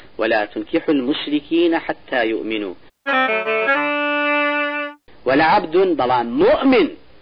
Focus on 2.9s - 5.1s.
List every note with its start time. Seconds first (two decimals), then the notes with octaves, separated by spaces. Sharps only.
3.07 C#4
3.11 D3 C4
3.28 F#3 A3
3.43 D3 A3
3.59 F#3
3.67 C#4
3.74 D3 D4